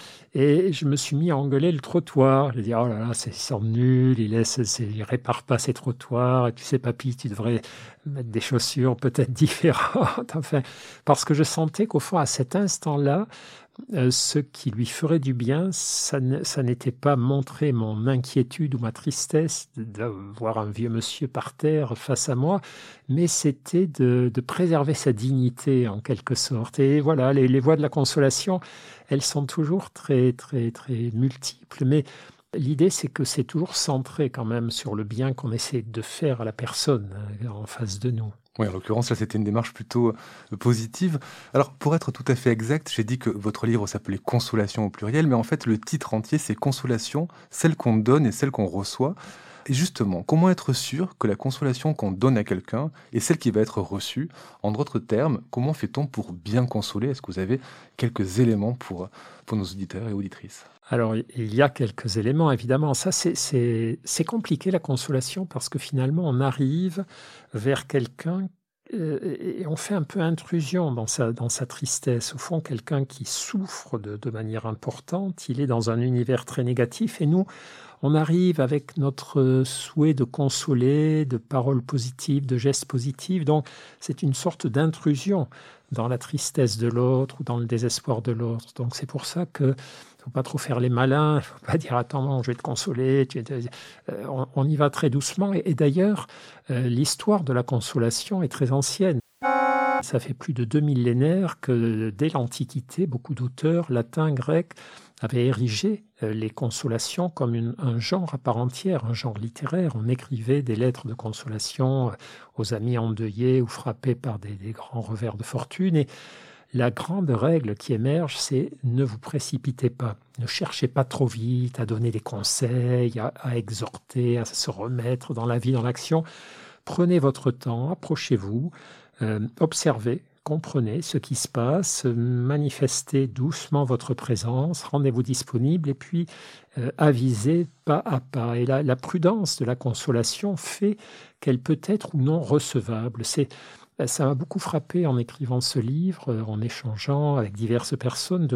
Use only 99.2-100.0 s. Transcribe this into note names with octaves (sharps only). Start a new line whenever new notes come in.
C4 C#4 F#5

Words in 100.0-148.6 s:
Ça fait plus de deux millénaires que dès l'Antiquité, beaucoup d'auteurs latins, grecs avaient érigé euh, les consolations comme un genre à part entière, un genre littéraire. On écrivait des lettres de consolation aux amis endeuillés ou frappés par des, des grands revers de fortune. Et la grande règle qui émerge, c'est ne vous précipitez pas. Ne cherchez pas trop vite à donner des conseils, à, exhorter, à se remettre dans la vie, dans l'action. Prenez votre temps, approchez-vous, euh, observez, comprenez ce qui se passe, manifestez doucement votre présence, rendez-vous disponible et puis euh, avisez pas à pas. Et la prudence de la consolation fait qu'elle peut être ou non recevable. C'est ça m'a beaucoup frappé en écrivant ce livre, euh, en échangeant avec diverses personnes, de